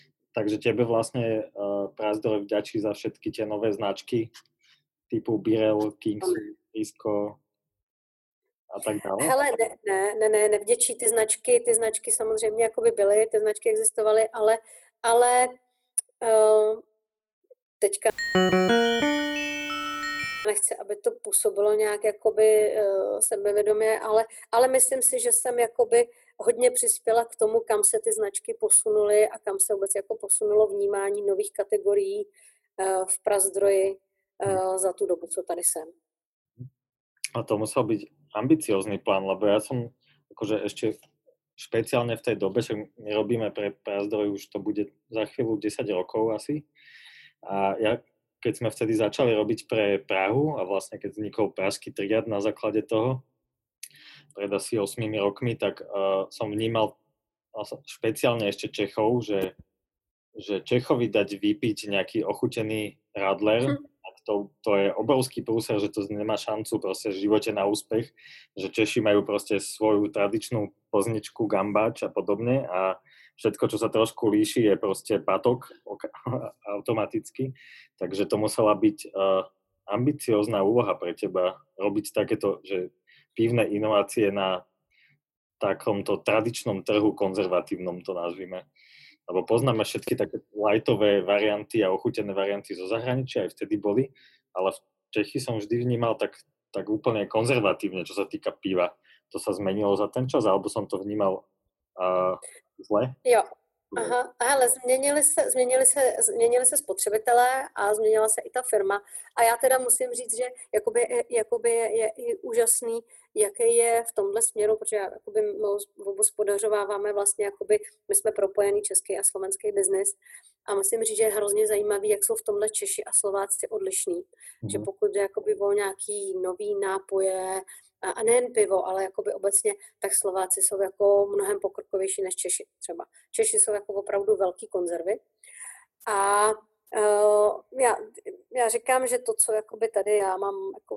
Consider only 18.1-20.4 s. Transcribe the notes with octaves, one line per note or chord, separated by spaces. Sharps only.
A#6
F#3 F#7
F#3 D7
A#3 F#6
G7
D4 C#7
F#6
E7
E7
E6
E6
A#6
D7